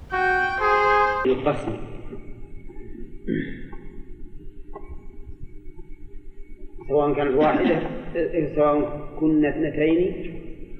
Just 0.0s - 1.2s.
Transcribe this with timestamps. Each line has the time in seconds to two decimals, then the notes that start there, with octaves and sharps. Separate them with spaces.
0.13 F#4 G5
0.61 G#4 C5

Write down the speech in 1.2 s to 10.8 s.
القسم. سواء كانت واحدة سواء كن اثنتين